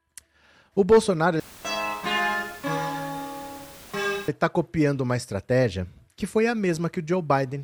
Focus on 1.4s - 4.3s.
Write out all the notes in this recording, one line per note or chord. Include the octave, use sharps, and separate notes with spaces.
G#2 E5
G3 G#3 F4
D#3 C#4
G3